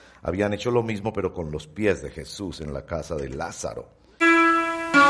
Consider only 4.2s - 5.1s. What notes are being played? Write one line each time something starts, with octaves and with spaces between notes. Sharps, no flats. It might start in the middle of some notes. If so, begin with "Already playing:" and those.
Already playing: E4
C#4